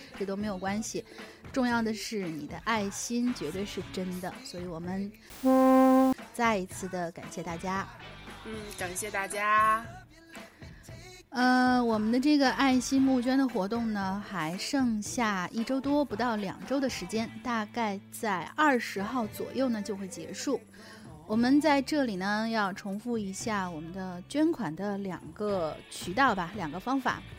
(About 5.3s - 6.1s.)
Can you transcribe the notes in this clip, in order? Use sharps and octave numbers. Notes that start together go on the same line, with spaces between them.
C4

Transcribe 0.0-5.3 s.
这都没有关系。重要的是你的爱心绝对是真的，所以我们